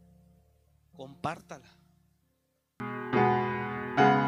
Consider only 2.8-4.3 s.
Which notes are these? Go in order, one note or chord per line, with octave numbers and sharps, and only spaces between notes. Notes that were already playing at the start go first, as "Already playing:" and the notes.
Already playing: B2 G#3
B2 G#3 B3
C#3 G#3 B3 F#5